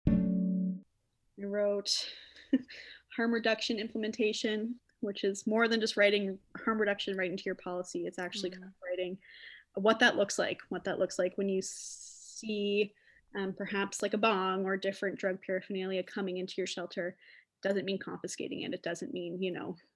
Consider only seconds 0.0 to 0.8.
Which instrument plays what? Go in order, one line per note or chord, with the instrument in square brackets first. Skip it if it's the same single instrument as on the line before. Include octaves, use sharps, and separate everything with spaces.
[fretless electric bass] F#3 A3 C#4 D4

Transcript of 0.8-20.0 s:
I wrote harm reduction implementation, which is more than just writing harm reduction right into your policy. It's actually mm-hmm. kind of writing what that looks like, what that looks like when you see um, perhaps like a bong or different drug paraphernalia coming into your shelter. Doesn't mean confiscating it. It doesn't mean, you know,